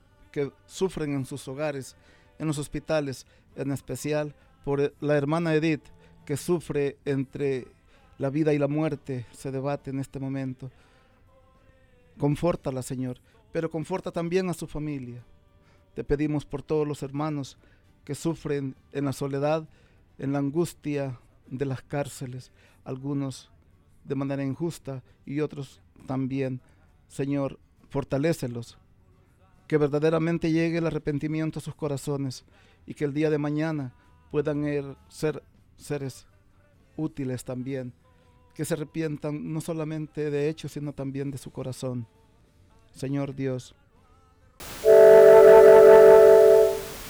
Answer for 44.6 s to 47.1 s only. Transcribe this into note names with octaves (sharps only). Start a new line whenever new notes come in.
G4 A4 D5 E5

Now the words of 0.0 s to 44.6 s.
que sufren en sus hogares, en los hospitales, en especial por la hermana Edith, que sufre entre la vida y la muerte, se debate en este momento. Confórtala, Señor, pero conforta también a su familia. Te pedimos por todos los hermanos que sufren en la soledad, en la angustia de las cárceles, algunos de manera injusta y otros también. Señor, fortalécelos, que verdaderamente llegue el arrepentimiento a sus corazones y que el día de mañana puedan er, ser seres útiles también, que se arrepientan no solamente de hechos, sino también de su corazón. Señor Dios,